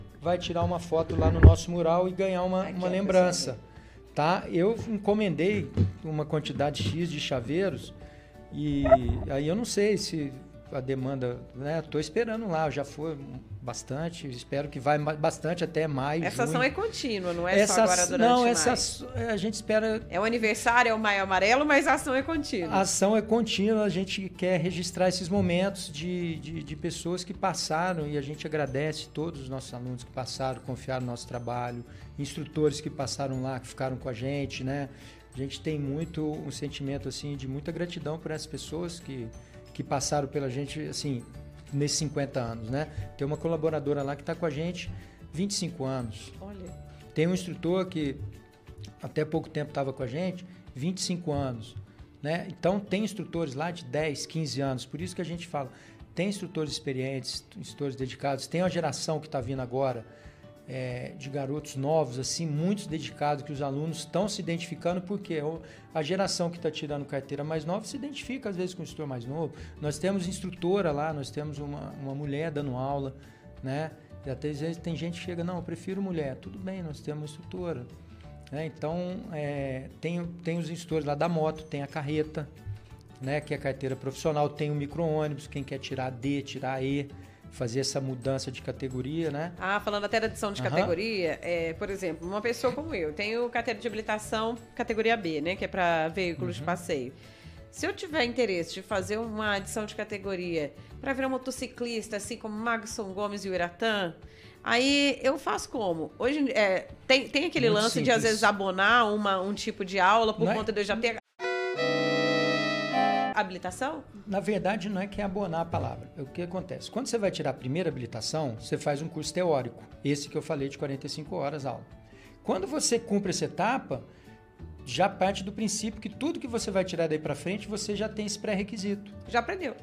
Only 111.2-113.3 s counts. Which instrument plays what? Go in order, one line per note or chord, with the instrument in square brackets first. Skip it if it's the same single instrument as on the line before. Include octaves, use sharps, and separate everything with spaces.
[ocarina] F#4 [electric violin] B4 [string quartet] F5
[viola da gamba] D3 G#3 D#4 [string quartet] C4 [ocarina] B4 [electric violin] D#5 E5
[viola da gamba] G#3 [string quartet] C4 D5 G5 [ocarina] F5